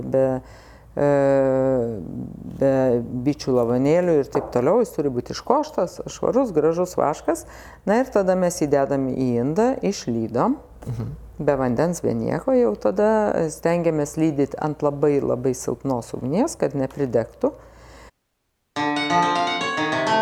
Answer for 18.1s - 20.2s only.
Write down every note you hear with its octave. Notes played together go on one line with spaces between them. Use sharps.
D3
F#5
F3
C4
F5
F#5
C#5
D#3
C3
A3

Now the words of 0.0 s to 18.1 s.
be, uh, be bičių lavanėlių ir taip toliau. Jis turi būti iškoštas, švarus, gražus vaškas. Na ir tada mes įdedam į indą, išlydom. Mhm. Be vandens, be nieko, jau tada stengiamės lydyti ant labai labai silpnos ugnies, kad nepridegtų,